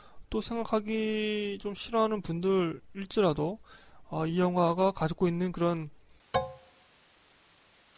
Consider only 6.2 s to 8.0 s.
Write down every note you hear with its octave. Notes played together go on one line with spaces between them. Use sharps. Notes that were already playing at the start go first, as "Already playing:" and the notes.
C5 F#5 G#5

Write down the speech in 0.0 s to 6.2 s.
또 생각하기 좀 싫어하는 분들일지라도 아, 이 영화가 가지고 있는 그런